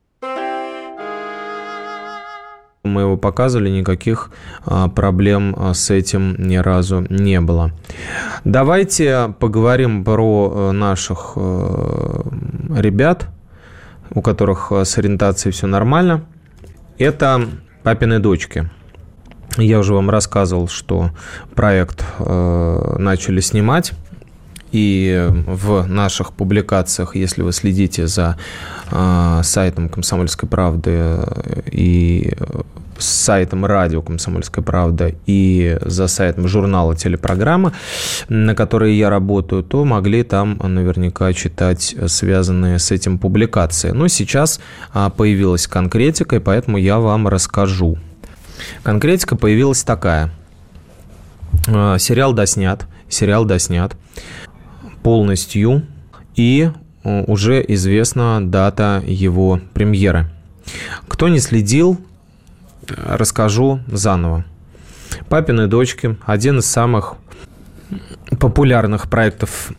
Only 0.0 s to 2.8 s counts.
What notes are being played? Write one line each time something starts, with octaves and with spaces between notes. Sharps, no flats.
C4 C5 E6
E4 G4 D5
D#3 G#3 G#4 F5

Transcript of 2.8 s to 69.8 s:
мы его показывали, никаких а, проблем а, с этим ни разу не было. Давайте поговорим про э, наших э, ребят, у которых с ориентацией все нормально. Это папины дочки. Я уже вам рассказывал, что проект э, начали снимать и в наших публикациях, если вы следите за э, сайтом «Комсомольской правды» и с сайтом радио «Комсомольская правда» и за сайтом журнала телепрограммы, на которые я работаю, то могли там наверняка читать связанные с этим публикации. Но сейчас а, появилась конкретика, и поэтому я вам расскажу. Конкретика появилась такая. А, сериал доснят. Сериал доснят полностью, и э, уже известна дата его премьеры. Кто не следил, расскажу заново. «Папины дочки»– один из самых популярных проектов